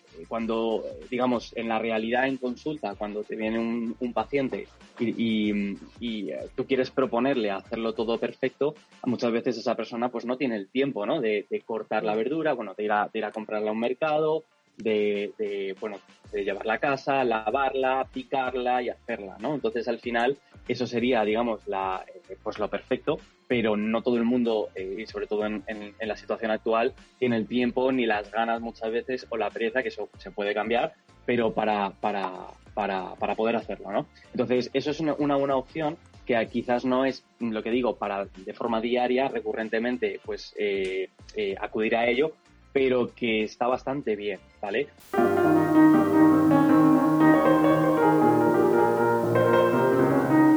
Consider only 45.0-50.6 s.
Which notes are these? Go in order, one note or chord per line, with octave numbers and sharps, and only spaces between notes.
G4
G2 F4
F4
D#3
D#4
D#3
D#4
G2 G4
D#4
D#3
C4
D#3
C#4
D#3 C4
D#3 C#4
D#2 D#4
C#5
D#3 C5
C#5
D#3
C5
D#3 A#4
G#4
A#2 G#4
A#4
A#1
G4
G#4
A#2 A#4
G#4
A#2 A#4
A#1
C5
A#2 A#4
C5
C3 A#4
C4
C#2
C#4
C#2
D#4